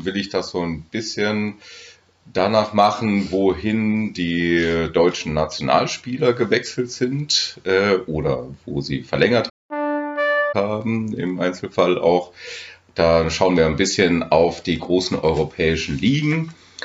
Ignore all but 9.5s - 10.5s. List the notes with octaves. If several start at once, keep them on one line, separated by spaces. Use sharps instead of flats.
D4
D5